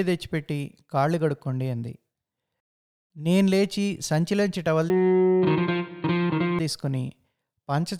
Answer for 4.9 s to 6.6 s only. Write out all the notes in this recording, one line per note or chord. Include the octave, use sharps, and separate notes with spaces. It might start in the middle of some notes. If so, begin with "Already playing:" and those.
Already playing: F#3
F3
D#3
F3
F3
D#3
F3
D#3
F3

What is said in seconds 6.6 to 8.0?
తీసుకుని పంచ